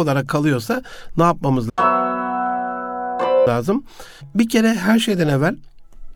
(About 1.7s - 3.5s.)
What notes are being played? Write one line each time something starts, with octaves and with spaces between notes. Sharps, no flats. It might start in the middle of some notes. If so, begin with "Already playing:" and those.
F#3 B3 E5
C5 D5 B5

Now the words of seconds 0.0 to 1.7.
olarak kalıyorsa ne yapmamız